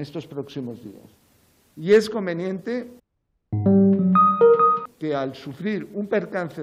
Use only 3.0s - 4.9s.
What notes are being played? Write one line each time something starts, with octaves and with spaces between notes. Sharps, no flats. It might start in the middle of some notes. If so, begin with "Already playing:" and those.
G#2
G3
F#3
D#6
A#4
D#6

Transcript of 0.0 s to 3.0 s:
estos próximos días. Y es conveniente